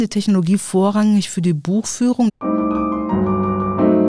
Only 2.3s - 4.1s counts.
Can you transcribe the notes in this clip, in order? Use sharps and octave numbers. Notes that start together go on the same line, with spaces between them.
A2 G3 C4 D#4 D6
D6
D#6
D6
C6
G1 G2 F#3 A#5
D6
D6
D6
G2 F#3 A3 C4 D#4